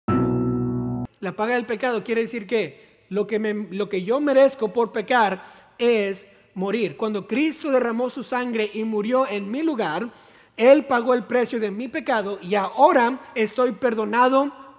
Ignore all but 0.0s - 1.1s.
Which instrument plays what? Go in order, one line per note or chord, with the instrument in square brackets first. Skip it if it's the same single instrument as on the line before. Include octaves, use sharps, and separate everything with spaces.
[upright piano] C2 B2 F#3 E6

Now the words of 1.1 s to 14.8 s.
La paga del pecado quiere decir que lo que, lo que yo merezco por pecar es morir. Cuando Cristo derramó su sangre y murió en mi lugar, él pagó el precio de mi pecado y ahora estoy perdonado